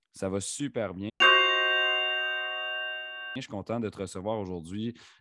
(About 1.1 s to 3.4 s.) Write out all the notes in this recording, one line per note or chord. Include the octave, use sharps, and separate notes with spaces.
F#4 C5 D#5 G6 F7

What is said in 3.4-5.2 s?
Je suis content de te recevoir aujourd'hui